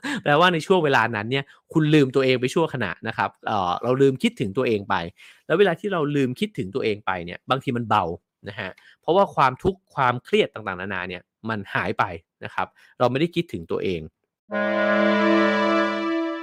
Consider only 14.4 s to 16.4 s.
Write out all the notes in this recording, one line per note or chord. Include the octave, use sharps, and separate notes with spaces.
A2 G#3 E4 D5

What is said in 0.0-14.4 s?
แปลว่าในช่วงเวลานั้นเนี่ยคุณลืมตัวเองไปชั่วขณะนะครับเออเราลืมคิดถึงตัวเองไปแล้วเวลาที่เราลืมคิดถึงตัวเองไปเนี่ยบางทีมันเบานะฮะเพราะว่าความทุกข์ความเครียดต่างๆนานาเนี่ยมันหายไปนะครับเราไม่ได้คิดถึงตัวเอง